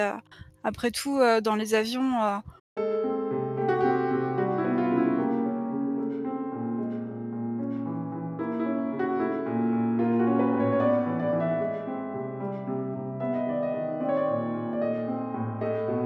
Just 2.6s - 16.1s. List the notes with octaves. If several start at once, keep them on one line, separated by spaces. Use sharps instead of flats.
G#3 A4
C4
C3
A3 G4
F#4
C4 G4
C3
G3 F#4
E4
B3
F4
C#3
E4
A#3 G4
C#4
C#3
A3
C4
A#2
G#3
A#2
A#2
C#4
E3
E3
A#3 E4
E4
C#4
C#3
F#4
A3 E4
A#2
A#2
A#3 F4
F#4
C#4
B4
A2
C#5
C#5
B3 D5
E3
D5
E3
E5
G#3
C4
C3
G3
C3
C3
B3 E5
D#5
D#3 D5
D#5
D#3
C4 D5
C#5
D5
A#2
A#2
D5
A3 D#5
C4
A2
A3 D#5
B2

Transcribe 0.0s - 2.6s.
euh. Après tout, euh, dans les avions, euh,